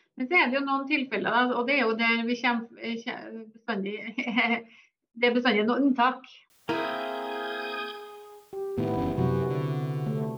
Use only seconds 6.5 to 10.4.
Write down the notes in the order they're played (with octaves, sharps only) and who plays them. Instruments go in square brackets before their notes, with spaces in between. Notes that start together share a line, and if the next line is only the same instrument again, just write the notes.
[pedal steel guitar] A#3 C4 [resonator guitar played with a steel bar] E4 A#4 [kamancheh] G#4 [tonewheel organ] D#6 G6 G#6
[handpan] G4
[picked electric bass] A2 D#3 [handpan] B3 E4
[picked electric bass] F#1 E2 C#3
[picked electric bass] F#2 F#3 [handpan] C3 F#4
[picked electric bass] D3
[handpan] A3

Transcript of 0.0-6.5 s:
Men så er det jo noen tilfeller, og det er jo der vi kommer bestandig Det er bestandig noen unntak.